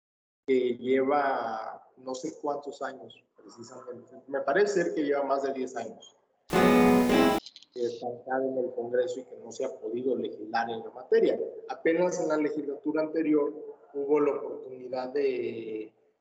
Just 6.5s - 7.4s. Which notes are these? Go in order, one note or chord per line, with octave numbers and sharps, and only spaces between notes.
F3 F#3 G#3 B3
G#3 C4 E4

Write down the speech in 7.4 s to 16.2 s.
que está en el Congreso y que no se ha podido legislar en la materia. Apenas en la legislatura anterior hubo la oportunidad de